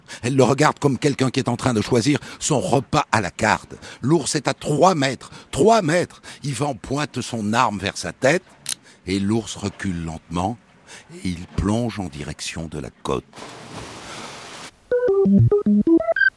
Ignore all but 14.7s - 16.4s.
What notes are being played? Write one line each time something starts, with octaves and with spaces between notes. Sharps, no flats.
B4
G4
G3
A#2
G#4
G#3
E4
E5
G6